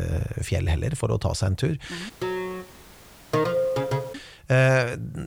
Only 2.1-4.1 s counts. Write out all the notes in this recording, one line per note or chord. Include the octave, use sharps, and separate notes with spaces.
F#3
D#3
F3
C#3
C#3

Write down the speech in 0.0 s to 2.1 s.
fjell heller, for å ta seg en tur.